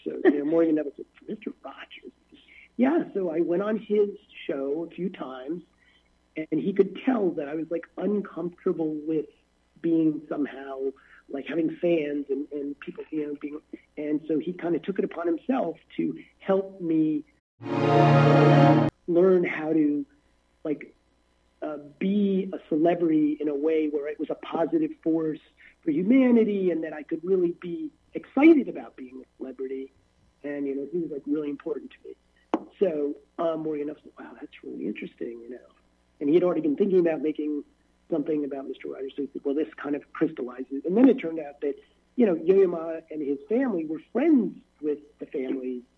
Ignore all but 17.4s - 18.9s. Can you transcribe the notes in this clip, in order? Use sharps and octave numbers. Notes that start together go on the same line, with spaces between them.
A#2 D3 C#4 D#4 F4 D#5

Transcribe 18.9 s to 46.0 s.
learn how to, like, uh, be a celebrity in a way where it was a positive force for humanity and that I could really be excited about being a celebrity. And, you know, he was like really important to me. So um, Morgan Neville said, wow, that's really interesting, you know. And he had already been thinking about making something about Mr. Rogers. So he said, well, this kind of crystallizes. And then it turned out that, you know, Yo-Yo Ma and his family were friends with the family